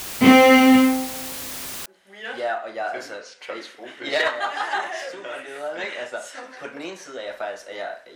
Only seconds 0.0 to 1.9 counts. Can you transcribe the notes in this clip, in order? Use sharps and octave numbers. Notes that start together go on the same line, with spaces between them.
C4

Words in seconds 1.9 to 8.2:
weird. Ja, og jeg, altså, transfobisk. Ja, ja, super nederen, ikke? Altså, på den ene side er jeg faktisk, er jeg,